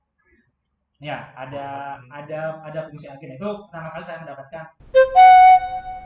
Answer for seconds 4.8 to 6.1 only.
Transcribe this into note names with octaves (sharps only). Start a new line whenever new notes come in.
C5
F#5